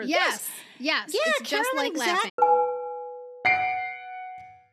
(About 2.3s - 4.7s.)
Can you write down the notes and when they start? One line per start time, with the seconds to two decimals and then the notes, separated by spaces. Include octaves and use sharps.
2.38 B4 G#5
3.45 F#5 C7 D7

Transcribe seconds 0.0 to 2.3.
Yes, yes, Yeah, it's just Carolyn, like laughing.